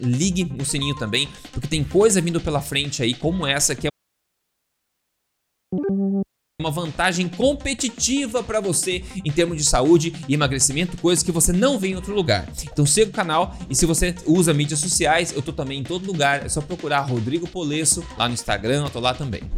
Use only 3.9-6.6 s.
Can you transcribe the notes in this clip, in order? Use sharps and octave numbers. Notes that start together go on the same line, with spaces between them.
F#3
D4
G4
G3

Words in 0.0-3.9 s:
ligue o sininho também, porque tem coisa vindo pela frente aí como essa que é